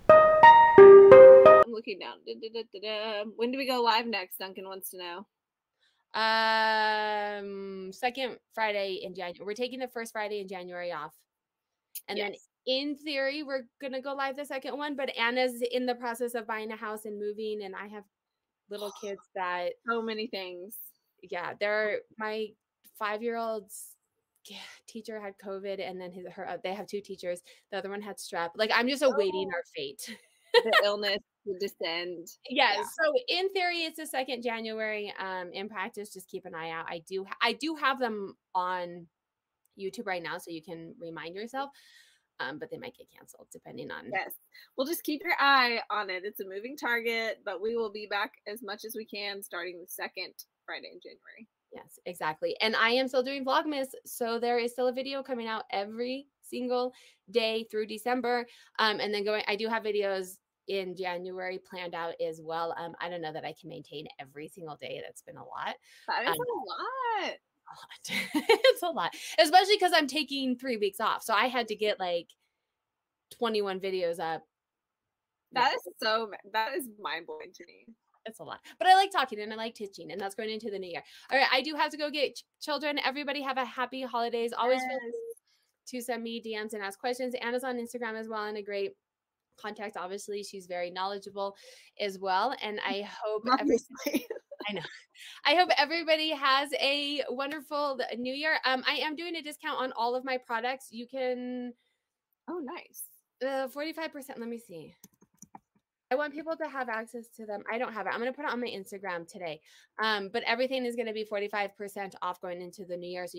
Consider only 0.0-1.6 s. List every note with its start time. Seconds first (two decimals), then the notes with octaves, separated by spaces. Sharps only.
0.10 D#5
0.43 A#5
0.78 G4
1.12 C5
1.46 D#5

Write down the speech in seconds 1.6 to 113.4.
I'm looking down. Da, da, da, when do we go live next? Duncan wants to know. Um, second Friday in January. We're taking the first Friday in January off, and yes. then in theory we're gonna go live the second one. But Anna's in the process of buying a house and moving, and I have little kids that so many things. Yeah, they're my five year old's teacher had COVID, and then his her they have two teachers. The other one had strep. Like I'm just awaiting oh. our fate. the illness to descend. Yes. Yeah. So in theory, it's the second January. Um, in practice, just keep an eye out. I do I do have them on YouTube right now, so you can remind yourself. Um, but they might get canceled depending on. Yes, we'll just keep your eye on it. It's a moving target, but we will be back as much as we can starting the second Friday in January. Yes, exactly. And I am still doing Vlogmas, so there is still a video coming out every single day through December. Um, and then going, I do have videos in January planned out as well. Um, I don't know that I can maintain every single day. That's been a lot. That is um, a lot. A lot. it's a lot, especially because I'm taking three weeks off. So I had to get like 21 videos up. That is so. That is mind blowing to me. It's a lot, but I like talking and I like teaching, and that's going into the new year. All right, I do have to go get ch- children. Everybody have a happy holidays. Always yes. feel to send me DMs and ask questions. Anna's on Instagram as well, and a great contact. Obviously, she's very knowledgeable as well. And I hope I know. I hope everybody has a wonderful new year. Um, I am doing a discount on all of my products. You can Oh nice. Uh 45%. Let me see. I want people to have access to them. I don't have it. I'm going to put it on my Instagram today. Um, but everything is going to be 45% off going into the new year so